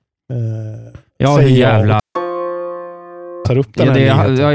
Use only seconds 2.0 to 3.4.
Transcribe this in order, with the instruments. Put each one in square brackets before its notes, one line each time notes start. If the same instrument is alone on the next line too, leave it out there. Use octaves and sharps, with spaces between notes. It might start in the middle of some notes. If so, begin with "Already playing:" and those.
[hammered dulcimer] F3 C#6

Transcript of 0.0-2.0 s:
Eh, Ja, säger jag jävla...